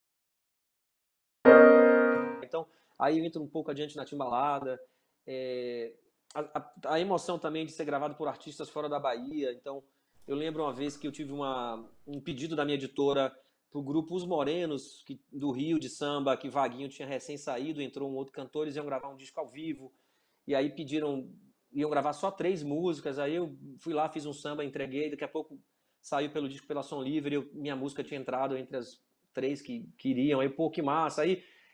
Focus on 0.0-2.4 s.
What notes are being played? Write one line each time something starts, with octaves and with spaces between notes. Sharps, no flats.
B3 C#4 A#4 C5 D#5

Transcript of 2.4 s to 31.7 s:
Então, aí eu entro um pouco adiante na timbalada. É, a, a, emoção também de ser gravado por artistas fora da Bahia. Então, eu lembro uma vez que eu tive uma, um pedido da minha editora o grupo Os Morenos, que, do Rio de Samba, que Vaguinho tinha recém saído, entrou um outro cantor, eles iam gravar um disco ao vivo. E aí pediram iam gravar só três músicas, aí eu fui lá, fiz um samba, entreguei, daqui a pouco saiu pelo disco pela Som Livre, eu, minha música tinha entrado entre as três que queriam, aí pô, que massa, aí